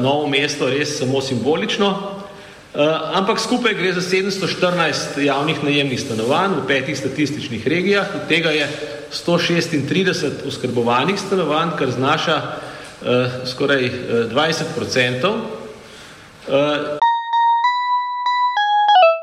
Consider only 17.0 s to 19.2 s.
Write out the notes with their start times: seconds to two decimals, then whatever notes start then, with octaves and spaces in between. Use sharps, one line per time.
17.02 A#5
17.33 A#5
17.64 B5
18.26 B5
18.57 G#5
18.88 G#5
18.95 F#5
19.02 E5